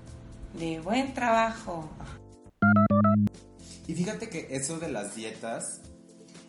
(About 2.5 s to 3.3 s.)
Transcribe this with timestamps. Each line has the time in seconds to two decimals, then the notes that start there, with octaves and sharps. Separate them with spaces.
2.62 G#2 F5
2.76 E5
2.90 G#2 D5
3.04 E5